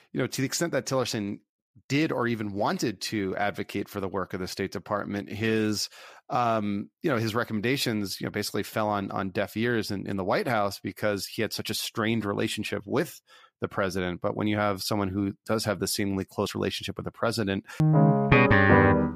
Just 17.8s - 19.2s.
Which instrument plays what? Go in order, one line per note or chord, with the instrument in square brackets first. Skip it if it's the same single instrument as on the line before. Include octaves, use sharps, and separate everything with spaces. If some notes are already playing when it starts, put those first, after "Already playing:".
Already playing: [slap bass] D#3
[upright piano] C#3 G#3 C#4
[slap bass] B2 [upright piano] G3 C#4 G#4
[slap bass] G2
[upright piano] E2 D#3 G3 B3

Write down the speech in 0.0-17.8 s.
you know to the extent that Tillerson did or even wanted to advocate for the work of the State Department, his um, you know his recommendations you know basically fell on on deaf ears in, in the White House because he had such a strained relationship with the president. But when you have someone who does have the seemingly close relationship with the president,